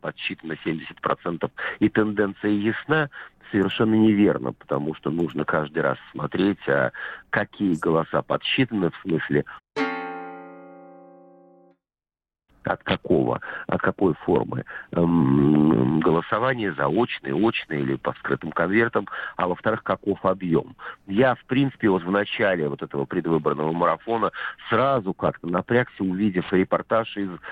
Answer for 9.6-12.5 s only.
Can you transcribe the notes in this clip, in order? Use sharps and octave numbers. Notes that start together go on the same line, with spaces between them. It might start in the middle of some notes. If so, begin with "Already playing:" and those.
F3 C4 C#4 A4